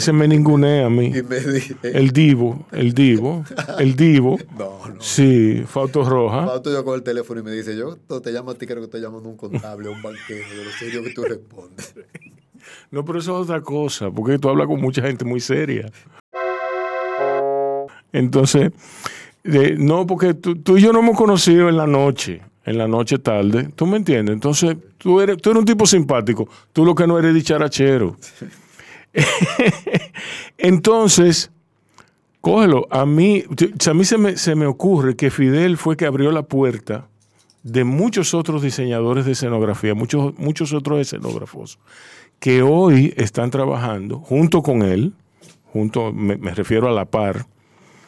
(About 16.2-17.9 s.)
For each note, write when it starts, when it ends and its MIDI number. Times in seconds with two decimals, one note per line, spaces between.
16.34 17.39 66
16.34 17.39 72
16.34 17.39 76
17.19 17.81 49